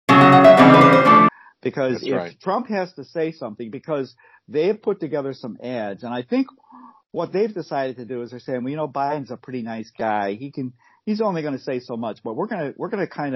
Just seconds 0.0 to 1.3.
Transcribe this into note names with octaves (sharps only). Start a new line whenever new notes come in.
C#3 F#3
F#5
F#5
E5
C#3 E3 G3 C4 D#4
B4
C5
C5
F3 A3 D4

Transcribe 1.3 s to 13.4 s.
Because That's if right. Trump has to say something, because they have put together some ads, and I think what they've decided to do is they're saying, well, you know, Biden's a pretty nice guy. He can, he's only going to say so much, but we're going to, we're going to kind